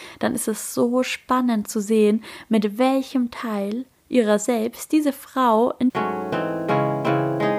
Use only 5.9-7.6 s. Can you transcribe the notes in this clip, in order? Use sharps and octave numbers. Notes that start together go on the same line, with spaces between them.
G#2 F#3 A3 C#4
E3 C4 D#4
C#3 G#3 C#4 E4
C#3 E3 C4 E4
G#3 D#4 G#4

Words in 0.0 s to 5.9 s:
dann ist es so spannend zu sehen, mit welchem Teil ihrer selbst diese Frau in